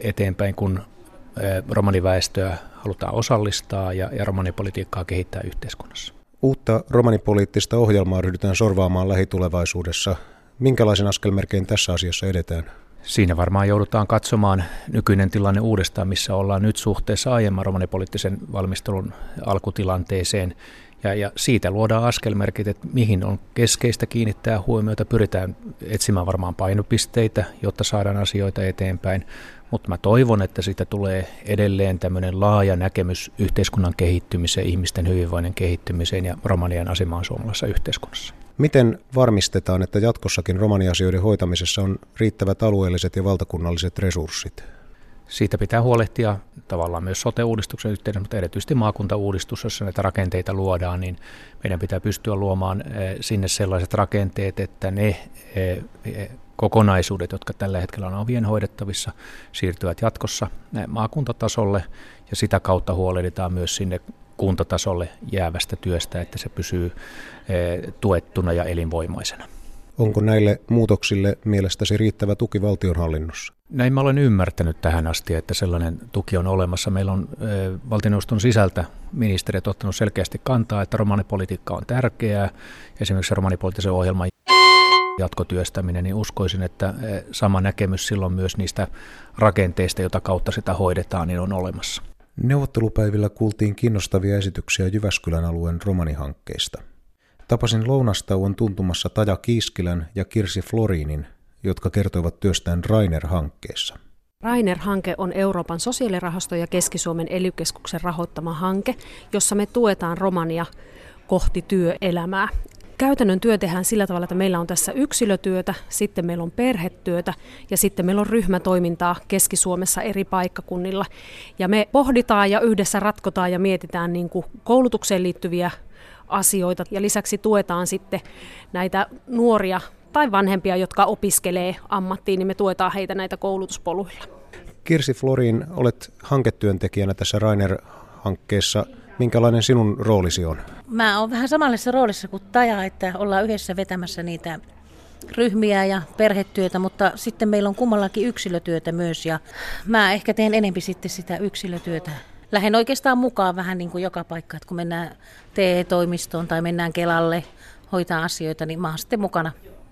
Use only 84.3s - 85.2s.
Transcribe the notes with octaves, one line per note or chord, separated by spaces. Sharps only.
F#4 C6